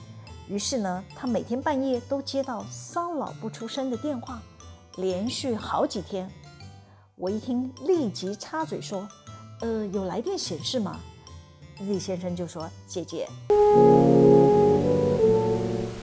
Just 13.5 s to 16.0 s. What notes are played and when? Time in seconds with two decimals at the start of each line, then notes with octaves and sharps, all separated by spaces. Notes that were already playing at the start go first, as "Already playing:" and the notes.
Already playing: G#4
13.72 C#3 F3 A#3
14.10 G#4
14.46 G2 D3 F#3 A#3
14.83 B4
15.20 A#2 F#3 A3 A4